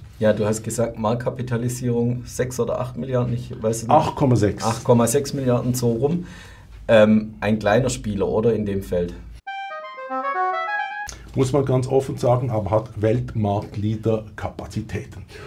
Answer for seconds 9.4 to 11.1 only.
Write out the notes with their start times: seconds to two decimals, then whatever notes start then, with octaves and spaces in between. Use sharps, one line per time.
9.47 G5
9.70 D#5
9.83 C6
9.97 C5
10.10 C4
10.23 C#5
10.35 F#4
10.53 E5
10.68 G#5
10.79 G5
10.91 G#5